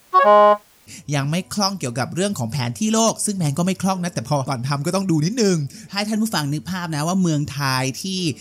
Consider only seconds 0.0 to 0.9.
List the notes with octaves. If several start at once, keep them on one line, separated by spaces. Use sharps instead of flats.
F#4
C#5
G#3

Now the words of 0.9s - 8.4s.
ยังไม่คล่องเกี่ยวกับเรื่องของแผนที่โลก ซึ่งแมนก็ไม่คล่องนะแต่พอก่อนทำก็ต้องดูนิดนึงให้ท่านผู้ฟังนึกภาพนะว่าเมืองไทยที่